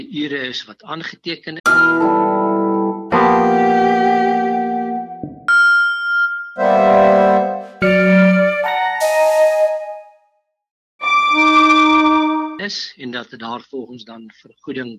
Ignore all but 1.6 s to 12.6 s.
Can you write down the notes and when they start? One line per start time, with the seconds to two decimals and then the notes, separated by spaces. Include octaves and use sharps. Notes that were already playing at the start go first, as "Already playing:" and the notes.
1.66 B2 E3 F6
2.00 G3 E4 A4
3.12 F3 A#3 B3 G4 F#5
5.48 F6
6.58 G3 A#3 B3 C5 E5
7.82 F#3 D5 F6 C#7
8.64 F#5 A5 A#5 A#6
9.01 D#5 G#5
11.04 D6
11.33 D#4